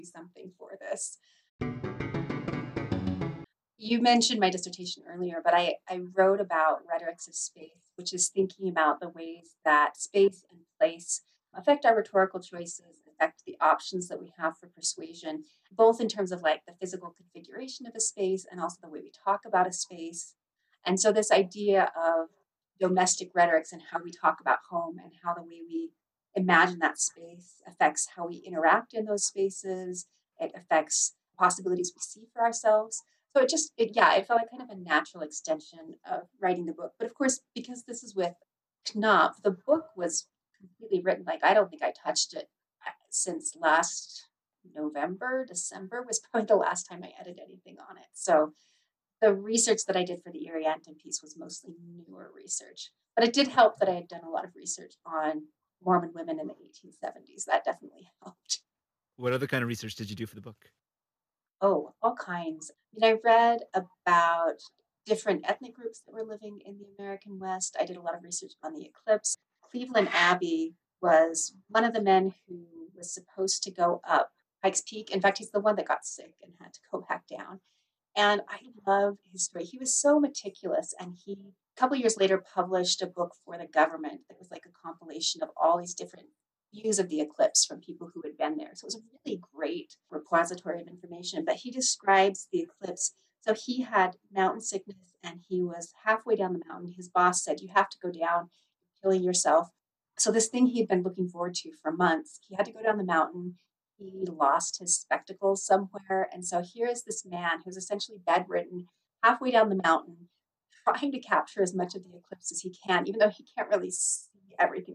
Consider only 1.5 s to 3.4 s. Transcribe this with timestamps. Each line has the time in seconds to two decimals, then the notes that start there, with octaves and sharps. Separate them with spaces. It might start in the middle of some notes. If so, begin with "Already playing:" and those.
1.61 B2 D3
1.84 G2 B2
2.00 A2 C#3
2.14 C#3 E3
2.29 B2 D3
2.48 E3
2.53 B2 D3
2.76 A2 C#3
2.92 F#2 A2
3.07 F#2
3.21 C#3 E3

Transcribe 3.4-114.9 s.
You mentioned my dissertation earlier, but I, I wrote about rhetorics of space, which is thinking about the ways that space and place affect our rhetorical choices, affect the options that we have for persuasion, both in terms of like the physical configuration of a space and also the way we talk about a space. And so, this idea of domestic rhetorics and how we talk about home and how the way we imagine that space affects how we interact in those spaces. It affects possibilities we see for ourselves. So it just, it, yeah, it felt like kind of a natural extension of writing the book. But of course, because this is with Knopf, the book was completely written. Like I don't think I touched it uh, since last November, December was probably the last time I edited anything on it. So the research that I did for the Irreantum piece was mostly newer research. But it did help that I had done a lot of research on Mormon women in the 1870s. That definitely helped. What other kind of research did you do for the book? Oh, all kinds. I mean, I read about different ethnic groups that were living in the American West. I did a lot of research on the eclipse. Cleveland Abbe was one of the men who was supposed to go up Pikes Peak. In fact, he's the one that got sick and had to go back down. And I love his story. He was so meticulous, and he a couple years later published a book for the government that was like a compilation of all these different views of the eclipse from people who had been there. So it was a really great repository of information. But he describes the eclipse. So he had mountain sickness and he was halfway down the mountain. His boss said, You have to go down, killing yourself. So this thing he had been looking forward to for months, he had to go down the mountain he lost his spectacles somewhere. And so here is this man who's essentially bedridden, halfway down the mountain, trying to capture as much of the eclipse as he can, even though he can't really see everything